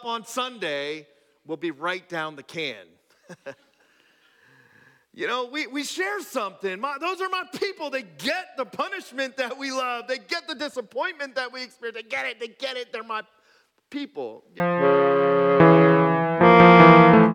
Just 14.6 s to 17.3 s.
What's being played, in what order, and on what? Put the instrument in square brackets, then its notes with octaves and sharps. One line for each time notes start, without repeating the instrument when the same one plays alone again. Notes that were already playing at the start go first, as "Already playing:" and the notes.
Already playing: [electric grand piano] F3
[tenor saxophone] C#3
[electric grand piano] E3
[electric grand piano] F3 [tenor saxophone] A#3
[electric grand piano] F3
E3
A3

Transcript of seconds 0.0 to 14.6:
on Sunday will be right down the can. You know, we, we share something. My, those are my people. They get the punishment that we love. They get the disappointment that we experience. They get it. They get it. They're my people. You